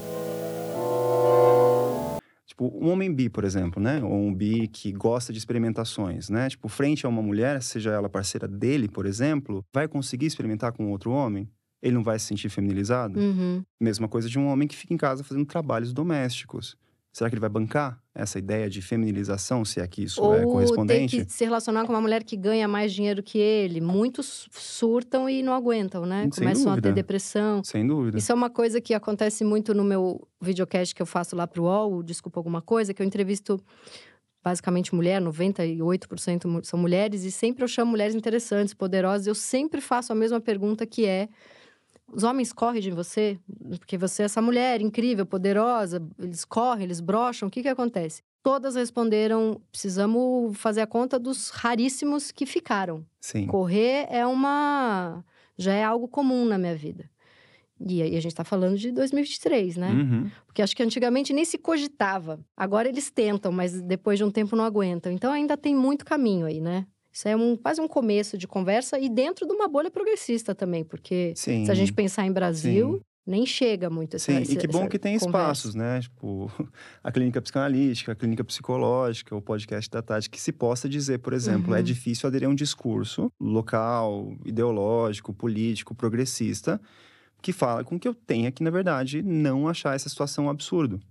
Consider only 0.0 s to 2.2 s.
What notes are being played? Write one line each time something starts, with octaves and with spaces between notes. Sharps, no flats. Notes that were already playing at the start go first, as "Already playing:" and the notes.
Already playing: A2 E3 G#3
C5
D5
E5
F5
D5
B2 B3 D4 F4 E5
E5
E5
D5
C5
C5
B4
G#4
E2 D3 A3 D4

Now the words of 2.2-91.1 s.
Tipo, um homem bi, por exemplo, né? Ou um bi que gosta de experimentações, né? Tipo, frente a uma mulher, seja ela parceira dele, por exemplo, vai conseguir experimentar com outro homem? Ele não vai se sentir feminilizado? Uhum. Mesma coisa de um homem que fica em casa fazendo trabalhos domésticos. Será que ele vai bancar essa ideia de feminilização, se é que isso Ou é correspondente? Ou que se relacionar com uma mulher que ganha mais dinheiro que ele. Muitos surtam e não aguentam, né? Sem Começam dúvida. a ter depressão. Sem dúvida. Isso é uma coisa que acontece muito no meu videocast que eu faço lá pro UOL, Desculpa Alguma Coisa, que eu entrevisto basicamente mulher, 98% são mulheres, e sempre eu chamo mulheres interessantes, poderosas. Eu sempre faço a mesma pergunta que é os homens correm de você, porque você é essa mulher incrível, poderosa, eles correm, eles brocham, o que que acontece? Todas responderam: precisamos fazer a conta dos raríssimos que ficaram. Sim. Correr é uma. já é algo comum na minha vida. E aí a gente tá falando de 2023, né? Uhum. Porque acho que antigamente nem se cogitava. Agora eles tentam, mas depois de um tempo não aguentam. Então ainda tem muito caminho aí, né? Isso é um, quase um começo de conversa e dentro de uma bolha progressista também, porque Sim. se a gente pensar em Brasil, Sim. nem chega muito essa Sim, essa, e que bom que tem conversa. espaços, né? Tipo, a clínica psicanalítica, a clínica psicológica, o podcast da Tati, que se possa dizer, por exemplo, Uhum. é difícil aderir a um discurso local, ideológico, político, progressista, que fala com que eu tenha que, na verdade, não achar essa situação um absurdo,